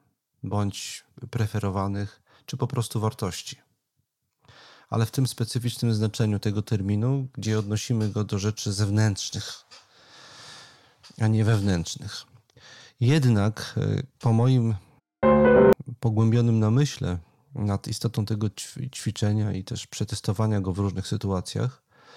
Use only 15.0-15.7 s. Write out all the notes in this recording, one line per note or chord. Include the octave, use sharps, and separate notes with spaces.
D2 C5
B4
C3 G3